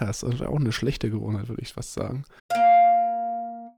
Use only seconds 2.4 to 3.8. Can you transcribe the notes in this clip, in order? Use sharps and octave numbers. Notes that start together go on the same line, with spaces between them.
A#3 F5